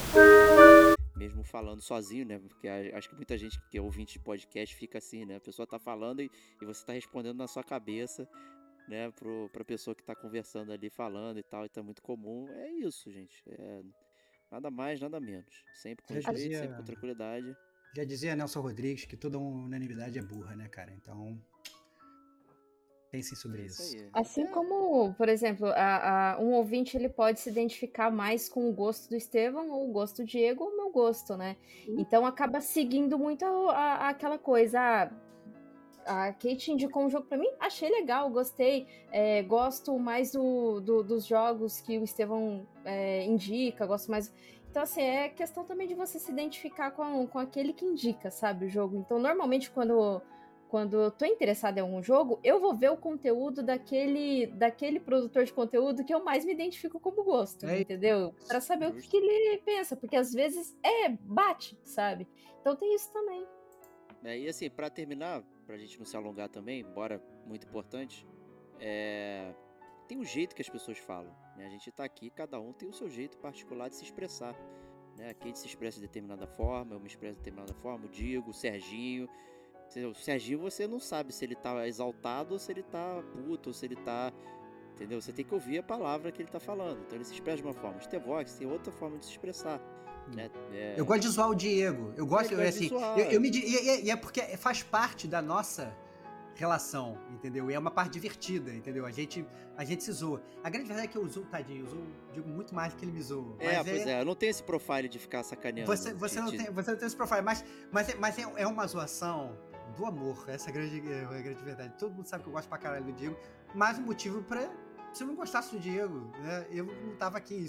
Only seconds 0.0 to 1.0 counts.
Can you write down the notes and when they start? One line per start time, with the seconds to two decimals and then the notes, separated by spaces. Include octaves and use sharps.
0.15 D#4 G#4 G6
0.57 E4 D5 F#6